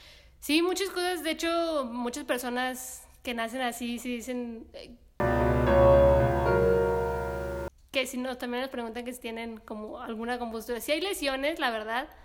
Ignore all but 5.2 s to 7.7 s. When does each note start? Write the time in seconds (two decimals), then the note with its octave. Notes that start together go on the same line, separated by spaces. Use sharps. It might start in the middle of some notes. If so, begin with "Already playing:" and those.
Already playing: C#2 B2 D5
5.40 B2
5.67 C#2 C#5
5.93 C#2
6.20 C#2
6.46 F#3 A#4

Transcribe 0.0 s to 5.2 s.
Sí, muchas cosas. De hecho, muchas personas que nacen así se dicen eh,